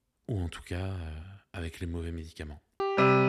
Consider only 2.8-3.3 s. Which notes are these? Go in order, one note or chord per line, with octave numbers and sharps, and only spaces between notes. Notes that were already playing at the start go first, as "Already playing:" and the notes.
Already playing: G4
C3 G3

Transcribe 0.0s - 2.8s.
Ou en tout cas, euh, avec les mauvais médicaments.